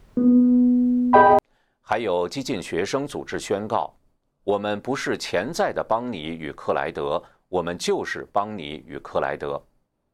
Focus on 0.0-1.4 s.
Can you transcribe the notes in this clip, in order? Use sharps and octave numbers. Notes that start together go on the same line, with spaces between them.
B3
G#4 D#5 G5 B5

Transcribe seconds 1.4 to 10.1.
还有激进学生组织宣告：“我们不是潜在的邦尼与克莱德，我们就是邦尼与克莱德。”